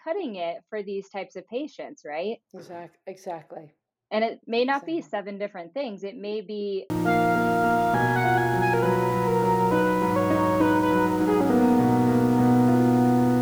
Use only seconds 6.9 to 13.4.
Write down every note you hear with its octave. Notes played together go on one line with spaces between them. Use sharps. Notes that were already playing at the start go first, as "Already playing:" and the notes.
Already playing: A#2 F3 D#4
A#3 F5
A#3
A#3
B2 G#5
F#5
F4
G#5
F#3
G#5
A#4
F#3 B4
F#3
A#4
F#3
D#4 B4
G#2
C#5
D#4
D#4 B4
B4
F#3
G#2
G#4
C#4
A#3 B3
B2
A#3
B2
F4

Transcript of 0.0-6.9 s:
cutting it for these types of patients, right? Exactly. exactly, And it may not be seven different things. It may be